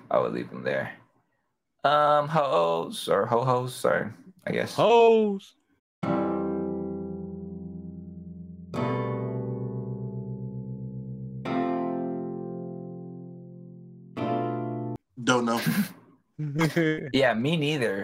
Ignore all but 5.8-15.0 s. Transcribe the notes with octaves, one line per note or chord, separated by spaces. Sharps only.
F2 E3 G3 C4
C2 B2 A3
C3 F3 A3 C4
B2 A3 D4 F4